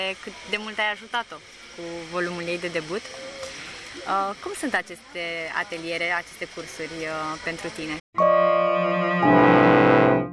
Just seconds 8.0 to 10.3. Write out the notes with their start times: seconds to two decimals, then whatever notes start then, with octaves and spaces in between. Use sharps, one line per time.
8.18 F3 D5 D#5 C#6
9.23 C2 A2 C3 D4 B4 G#5